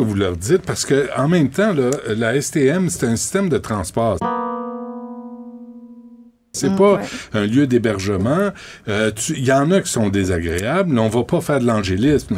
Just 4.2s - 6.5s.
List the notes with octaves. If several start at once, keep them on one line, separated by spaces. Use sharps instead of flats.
A#3 B3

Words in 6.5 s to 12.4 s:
C'est Mm, pas ouais. un lieu d'hébergement. Euh, Il y en a qui sont désagréables. On va pas faire de l'angélisme.